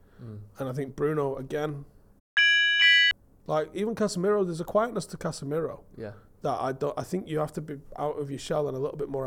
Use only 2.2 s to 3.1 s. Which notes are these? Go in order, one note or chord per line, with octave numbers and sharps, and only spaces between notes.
G#6 D7 F#7
G#6 B6 D7 F#7